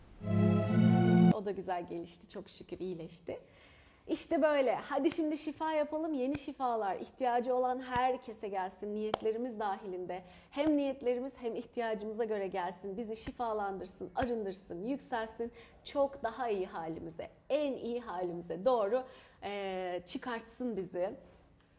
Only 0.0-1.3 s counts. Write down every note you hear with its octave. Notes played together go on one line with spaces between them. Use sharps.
G#2 F3 G#3 E5
A#2 F3 A3 F#5